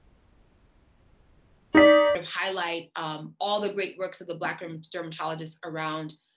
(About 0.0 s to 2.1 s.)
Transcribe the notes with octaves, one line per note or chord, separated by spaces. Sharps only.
D#4 D5 B6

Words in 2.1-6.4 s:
of highlight um, all the great works of the Black dermatologists around